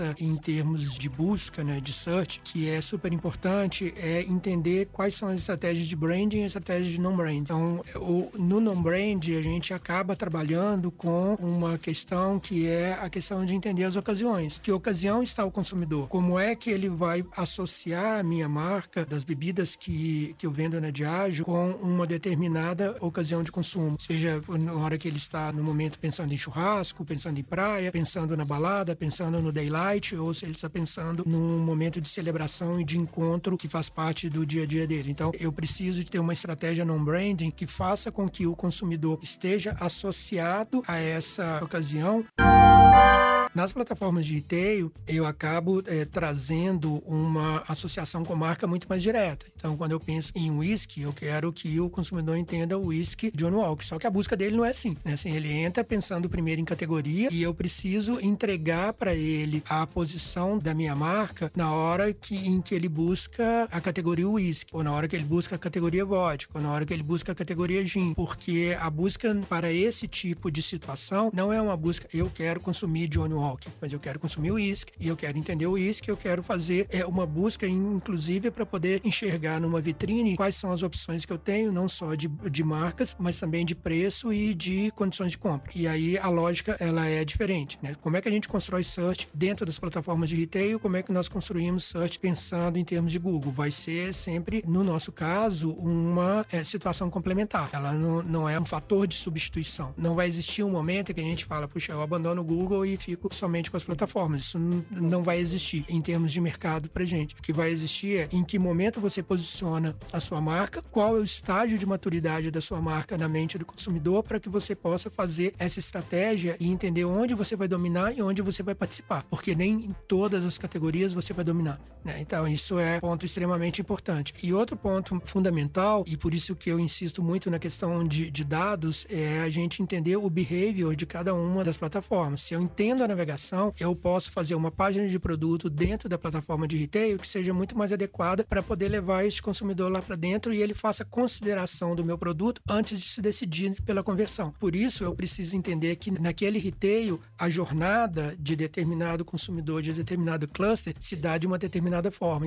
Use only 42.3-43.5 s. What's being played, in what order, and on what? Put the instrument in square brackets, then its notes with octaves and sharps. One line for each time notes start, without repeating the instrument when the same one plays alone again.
[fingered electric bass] B1 G3 [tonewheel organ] G2 A#3 [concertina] F4 A#4 [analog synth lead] G5
[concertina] B3 C6 [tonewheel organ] D5